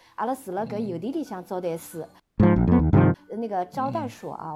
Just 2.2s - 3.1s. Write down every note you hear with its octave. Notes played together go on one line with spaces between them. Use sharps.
G#2 F3
A#1
F2 B3
D#2
G2 C3 D#3 F3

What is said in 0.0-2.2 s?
阿拉住了搿邮递里向招待室，